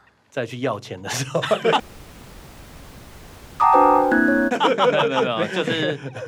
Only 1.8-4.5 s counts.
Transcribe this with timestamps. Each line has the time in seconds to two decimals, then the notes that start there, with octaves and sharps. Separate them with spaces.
3.60 F#5 G5 A5 A#5 D6 D#6
3.73 D4 F#4 B4 C5 G5 G#5
4.11 A#3 C4 D4 E4 F#6 G#6
4.28 C#5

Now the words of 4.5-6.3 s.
没有没有，就是